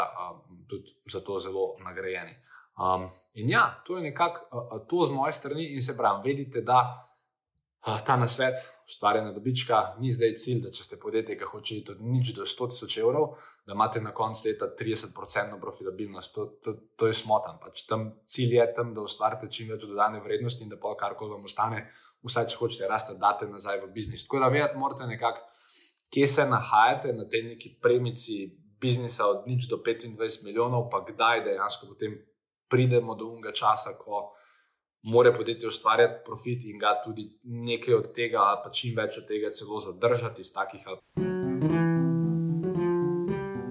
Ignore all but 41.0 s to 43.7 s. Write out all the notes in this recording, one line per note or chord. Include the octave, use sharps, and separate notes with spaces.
D2 F#3
C3
D#3
D2 E3
C3
D2
D3
F#3
D2 F3
D3
C#2 G3
B2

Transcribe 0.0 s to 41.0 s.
uh, tudi za to zelo nagrajeni. Um, in ja, to je nekako uh, to z moje strani, in se pravi, vedite, da ta nasvet, ustvarjanje dobička, ni zdaj cilj, da če ste podjetje, ki hoče iti od nič do 100 tisoč evrov, da imate na koncu leta 30% profitabilnost. To, to, to je smotan. Pač tam cilj je tam, da ustvarite čim več dodane vrednosti in da pa karkoli vam ostane, vsaj če hočete rasti, date nazaj v biznis. Tako da vedeti morate nekako, kje se nahajate na tej neki premici biznisa od nič do 25 milijonov, pa kdaj dejansko potem pridemo do unga časa, ko mora podjetje ustvarjati profit in ga tudi nekaj od tega, ali pa čim več od tega celo zadržati iz takih ali